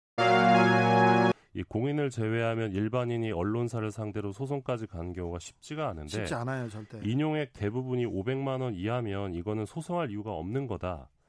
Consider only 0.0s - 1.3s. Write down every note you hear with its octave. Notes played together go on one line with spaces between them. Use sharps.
A#2 F#3 F5
G#5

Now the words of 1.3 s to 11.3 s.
이 공인을 제외하면 일반인이 언론사를 상대로 소송까지 가는 경우가 쉽지가 않은데 쉽지 않아요, 절대. 인용액 대부분이 500만 원 이하면 이거는 소송할 이유가 없는 거다.